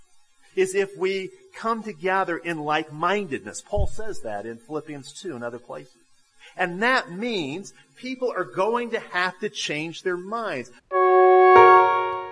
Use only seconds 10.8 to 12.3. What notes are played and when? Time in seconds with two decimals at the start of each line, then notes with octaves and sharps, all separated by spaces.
10.93 F#4 C#5
11.56 A#4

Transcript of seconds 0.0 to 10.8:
is if we come together in like-mindedness. Paul says that in Philippians 2 and other places. And that means people are going to have to change their minds.